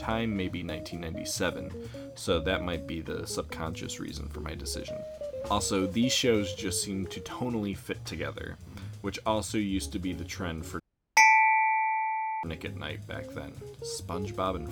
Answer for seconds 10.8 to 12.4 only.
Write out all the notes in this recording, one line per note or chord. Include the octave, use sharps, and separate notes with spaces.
A5 B6 C#7 D7